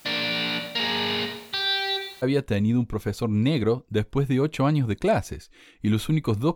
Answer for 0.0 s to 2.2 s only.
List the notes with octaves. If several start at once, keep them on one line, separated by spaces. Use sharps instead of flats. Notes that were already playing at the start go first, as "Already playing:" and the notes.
A#3 D4
A#3 G#4
G4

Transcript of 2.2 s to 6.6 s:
había tenido un profesor negro después de ocho años de clases, y los únicos dos